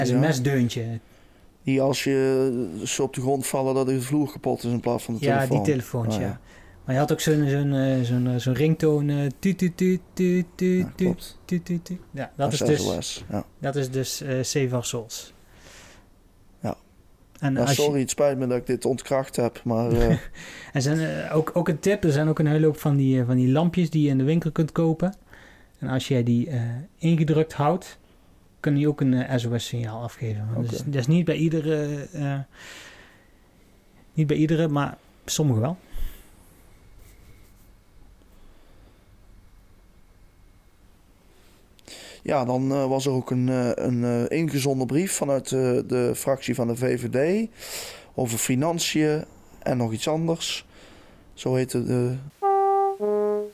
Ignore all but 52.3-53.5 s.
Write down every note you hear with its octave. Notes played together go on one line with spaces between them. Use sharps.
G4
G#3